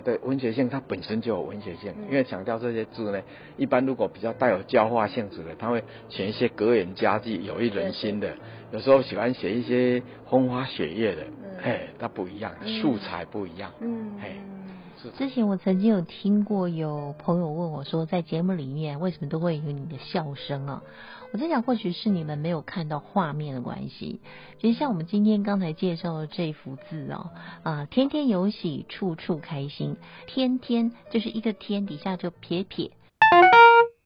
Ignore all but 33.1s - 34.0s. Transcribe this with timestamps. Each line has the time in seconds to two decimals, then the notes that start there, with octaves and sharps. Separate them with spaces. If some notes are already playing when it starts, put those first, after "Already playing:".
33.22 A5
33.32 F4
33.42 F#5
33.53 A#4